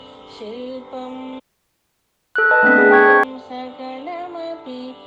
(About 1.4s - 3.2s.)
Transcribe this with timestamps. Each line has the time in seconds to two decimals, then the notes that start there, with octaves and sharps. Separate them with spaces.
2.35 A4 F#6
2.51 B4 D#5 A5
2.63 A3 B3 C4 D4 F#6 B6
2.78 G#4
2.91 G5 C#6 G#6
3.08 C5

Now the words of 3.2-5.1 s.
सकलमपि